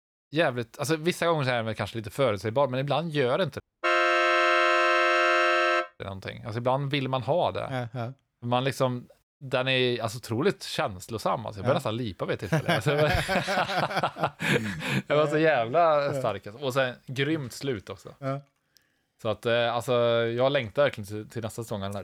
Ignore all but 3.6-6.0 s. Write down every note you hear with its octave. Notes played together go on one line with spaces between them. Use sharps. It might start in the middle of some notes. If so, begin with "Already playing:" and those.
F4 C5 D#5 C#6 E6 F6